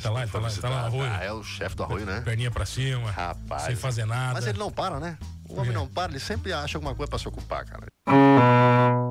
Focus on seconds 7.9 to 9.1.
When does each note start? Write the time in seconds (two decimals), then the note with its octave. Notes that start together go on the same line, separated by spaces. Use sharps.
8.08 C#3
8.38 B2